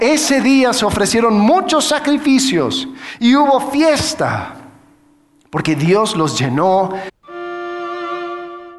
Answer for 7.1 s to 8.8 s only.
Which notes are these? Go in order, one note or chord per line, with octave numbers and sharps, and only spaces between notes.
F4 D5